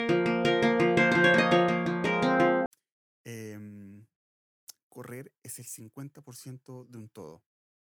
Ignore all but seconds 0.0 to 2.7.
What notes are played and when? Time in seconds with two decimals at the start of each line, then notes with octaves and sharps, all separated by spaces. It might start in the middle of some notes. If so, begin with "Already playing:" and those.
Already playing: A#3 A#4
0.09 F3
0.26 A#3
0.45 F3 A#4
0.62 A#3
0.80 F3
0.97 A#3 C5
1.11 F3 C5
1.24 C#5
1.34 A#3 D#5
1.51 F3 C#5
1.68 A#3
1.86 F3
2.04 G#3 A#4
2.22 C4
2.40 F3